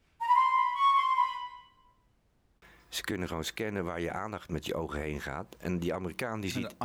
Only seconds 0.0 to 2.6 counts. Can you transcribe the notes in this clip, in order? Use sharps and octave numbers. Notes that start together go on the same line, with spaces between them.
A#5
B5
C6
B5
C#6
C6
B5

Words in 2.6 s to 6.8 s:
ze kunnen gewoon scannen waar je aandacht met je ogen heen gaat. En die Amerikaan die ziet, de die